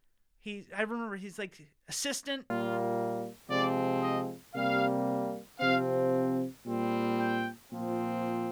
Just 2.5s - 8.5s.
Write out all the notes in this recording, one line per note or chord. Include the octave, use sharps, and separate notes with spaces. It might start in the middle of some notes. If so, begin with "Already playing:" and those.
Already playing: A#2 G3 A#3 F4
C3 F3 G#3 C4 D5
D#5
C3 G3 A#3 F5
C3 F3 C4 F5
A#2 G3 C4
G5
A#2 F3 C4